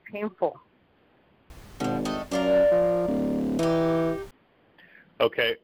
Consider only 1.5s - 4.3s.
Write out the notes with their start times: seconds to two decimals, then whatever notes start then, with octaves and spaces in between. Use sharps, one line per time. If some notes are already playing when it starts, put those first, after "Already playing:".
1.80 G#1 B2 F3
2.05 A2 A3 D#5
2.31 F#2 D4 F4 A#4
2.72 F3
3.08 D1
3.59 E3 D#4 G4